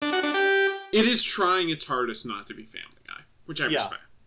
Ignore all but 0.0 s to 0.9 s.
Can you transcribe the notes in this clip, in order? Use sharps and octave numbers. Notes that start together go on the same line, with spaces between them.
D4
F#4
D4
G4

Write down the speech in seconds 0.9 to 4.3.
it is trying its hardest not to be family guy which i Yeah. respect